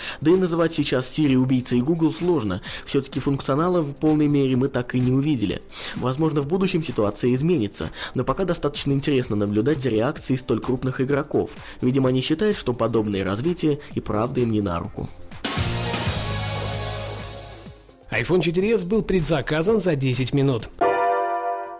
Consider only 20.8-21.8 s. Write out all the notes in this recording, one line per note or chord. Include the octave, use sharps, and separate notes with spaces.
F4 G4 B4 D5 A#5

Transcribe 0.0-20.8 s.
Да и называть сейчас Siri убийцей Google сложно, все-таки функционала в полной мере мы так и не увидели. Возможно, в будущем ситуация изменится, но пока достаточно интересно наблюдать за реакцией столь крупных игроков. Видимо, они считают, что подобное развитие и правда им не на руку iPhone 4s был предзаказан за 10 минут.